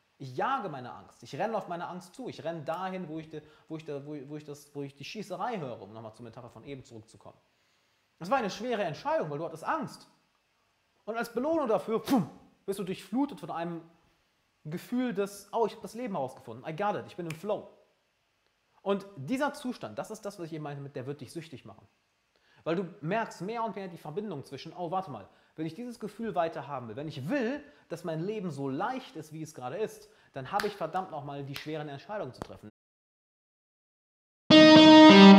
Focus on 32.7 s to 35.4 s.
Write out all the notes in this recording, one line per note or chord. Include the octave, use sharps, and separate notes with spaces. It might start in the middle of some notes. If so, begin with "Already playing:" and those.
D#4
D#4
G3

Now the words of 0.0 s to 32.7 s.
Ich jage meine Angst. Ich renne auf meine Angst zu. Ich renne dahin, wo ich, de, wo, ich de, wo, wo, ich das, wo ich die Schießerei höre, um nochmal zur Metapher von eben zurückzukommen. Das war eine schwere Entscheidung, weil du hattest Angst. Und als Belohnung dafür pfuh, bist du durchflutet von einem Gefühl des, oh, ich habe das Leben herausgefunden. I got it, ich bin im Flow. Und dieser Zustand, das ist das, was ich eben meinte mit, der wird dich süchtig machen. Weil du merkst mehr und mehr die Verbindung zwischen, oh, warte mal, wenn ich dieses Gefühl weiter haben will, wenn ich will, dass mein Leben so leicht ist, wie es gerade ist, dann habe ich verdammt nochmal die schweren Entscheidungen zu treffen.